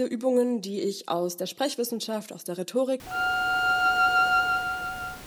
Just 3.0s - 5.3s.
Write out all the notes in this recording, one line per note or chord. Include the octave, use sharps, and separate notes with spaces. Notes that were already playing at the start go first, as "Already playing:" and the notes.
F#5 F6